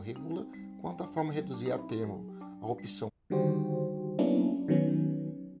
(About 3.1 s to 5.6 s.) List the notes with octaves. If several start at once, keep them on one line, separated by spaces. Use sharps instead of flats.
D3 D#3 G3 F#4 G4 C5
F#3 A#3 B3 C#4 D4 E4
D#3 F#3 B3 C#4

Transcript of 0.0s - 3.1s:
regula, quanto à forma de reduzir a termo a opção